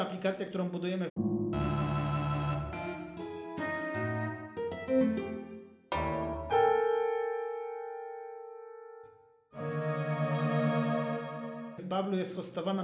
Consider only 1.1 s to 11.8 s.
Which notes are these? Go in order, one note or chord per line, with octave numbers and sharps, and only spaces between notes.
G#1 A2 F3
D2 E5
F3 D#4 E5 D7
E4 G#4 B4
C#4 D#4
A2 F#4
A#4
E5
C4
A3
G4
D#2 A2 D#3 G3 C#4 A#4
A4 A#4 G5 G#5
D3 D#3 A#3 C#5 D#5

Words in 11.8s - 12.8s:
w Bablu jest hostowana